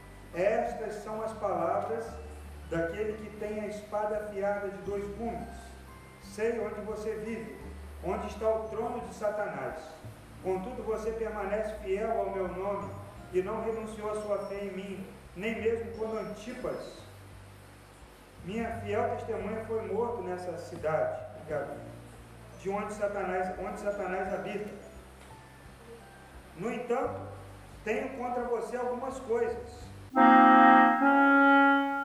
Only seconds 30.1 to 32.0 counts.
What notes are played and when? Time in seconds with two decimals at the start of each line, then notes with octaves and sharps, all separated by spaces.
30.14 F3 A#3 C4 D#4
31.00 C#4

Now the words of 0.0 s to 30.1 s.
estas são as palavras daquele que tem a espada afiada de dois gumes. Sei onde você vive, onde está o trono de Satanás. Contudo, você permanece fiel ao meu nome e não renunciou à sua fé em mim, nem mesmo quando Antipas, minha fiel testemunha, foi morto nessa cidade, de onde Satanás, onde Satanás habita. No entanto, tenho contra você algumas coisas